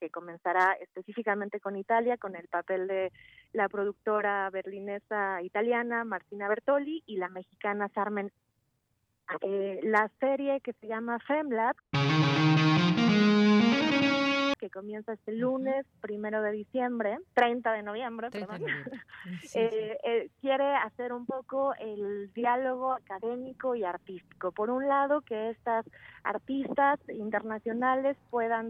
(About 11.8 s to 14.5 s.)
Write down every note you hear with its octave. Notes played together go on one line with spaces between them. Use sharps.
C#3
D#3
C#3
D#3
D#3
F3
A#3
G#3
A#3
C#4
D#4
C#4
C#4